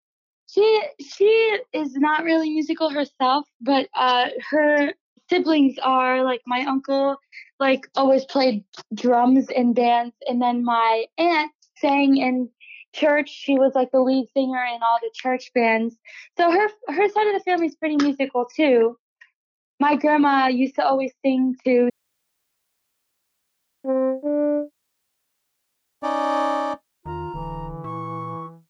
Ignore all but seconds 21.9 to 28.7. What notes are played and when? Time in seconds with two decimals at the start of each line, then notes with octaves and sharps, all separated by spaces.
23.86 C4
24.24 D4
26.03 C#4 D#4 D5
27.06 E2 D#3 F4 A#5
27.34 D1 D3 E3
27.84 A#2 E4 C#6